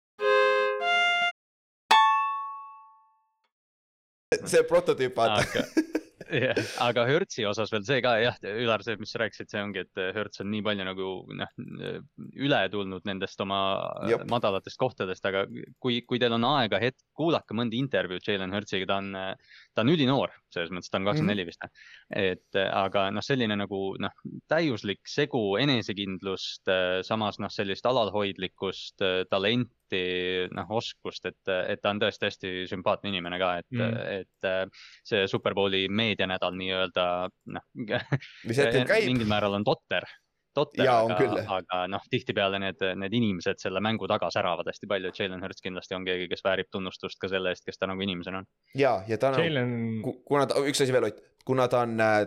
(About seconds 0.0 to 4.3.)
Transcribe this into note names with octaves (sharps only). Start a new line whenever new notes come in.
G#4 C5
F5
A5 C#6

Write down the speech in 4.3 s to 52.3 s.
see, see prototüüp, vaata jah, aga Hertzi osas veel see ka jah, Ülar, see, mis sa rääkisid, see ongi, et Hertz on nii palju nagu noh, üle tulnud nendest oma Jop. madalatest kohtadest, aga kui, kui teil on aega hetk, kuulake mõnda intervjuud Jalen Hertziga, ta on, ta on ülinoor, selles mõttes, ta on kakskümmend neli vist. et aga noh, selline nagu noh, täiuslik segu enesekindlust, samas noh, sellist alalhoidlikkust, talenti alati noh, oskust, et, et ta on tõesti hästi sümpaatne inimene ka, et mm., et äh, see Superbowli meedianädal nii-öelda noh. mingil määral on totter totter, aga, aga noh, tihtipeale need, need inimesed selle mängu taga säravad hästi palju, et Jalen Hurts kindlasti on keegi, kes väärib tunnustust ka selle eest, kes ta nagu inimesena on. ja, ja ta on Jalen..., kuna ta, üks asi veel, Ott, kuna ta on äh,